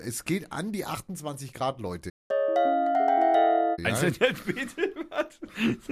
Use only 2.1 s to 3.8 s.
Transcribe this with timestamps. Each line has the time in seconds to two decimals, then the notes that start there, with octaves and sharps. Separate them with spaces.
2.30 G#4 C#5 D#5
2.48 E4
2.56 D#5 F5
2.65 C#4
2.83 C#4 F5
2.95 G#4 E5 F#5
3.08 F5 G5
3.17 E4 E5 F#5
3.34 A4 D#5 F5
3.51 E4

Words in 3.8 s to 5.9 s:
Ja? Also nicht bitte, was?